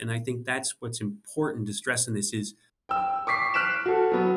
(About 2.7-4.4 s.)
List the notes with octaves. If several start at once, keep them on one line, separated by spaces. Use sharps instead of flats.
G5 E6
C#6 D6 B6 C7
F6 F#6 B6 D7 E7
F#4 A4
F#3 B3